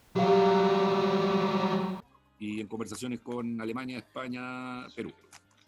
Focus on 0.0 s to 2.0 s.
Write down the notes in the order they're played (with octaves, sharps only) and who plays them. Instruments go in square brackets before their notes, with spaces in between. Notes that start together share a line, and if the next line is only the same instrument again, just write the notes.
[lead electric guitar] F#3 G3 [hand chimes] G4 F5